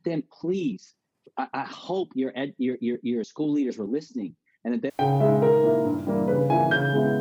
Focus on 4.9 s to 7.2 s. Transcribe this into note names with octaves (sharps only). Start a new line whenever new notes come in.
C#3 G5
G#3 D#4 E5
D#3 A#4
A#3 E4
G2
E3 G3 A#3
C#3 B4
E3 A#3 E4 G#5
C#3 G6
G#3 B3 E4